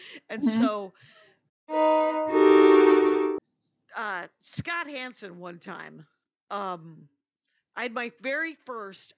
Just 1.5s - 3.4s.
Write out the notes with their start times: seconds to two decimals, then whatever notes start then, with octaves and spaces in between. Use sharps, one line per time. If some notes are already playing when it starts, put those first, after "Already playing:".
1.70 D#4 B4
2.29 D#4 F#4 G4 A4 A#4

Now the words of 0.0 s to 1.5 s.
and Mhm. so